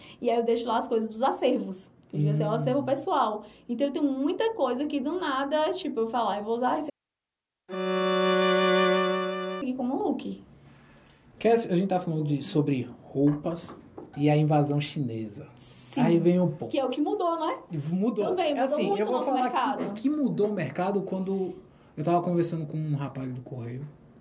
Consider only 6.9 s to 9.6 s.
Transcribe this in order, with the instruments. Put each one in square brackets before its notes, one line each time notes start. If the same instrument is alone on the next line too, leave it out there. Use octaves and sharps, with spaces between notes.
[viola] F#3 D5